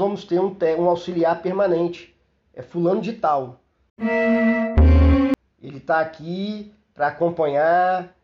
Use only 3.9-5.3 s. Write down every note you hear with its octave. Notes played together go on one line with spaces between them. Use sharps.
A#3 E5
D#2 C4 C#4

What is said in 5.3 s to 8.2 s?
Ele está aqui para acompanhar,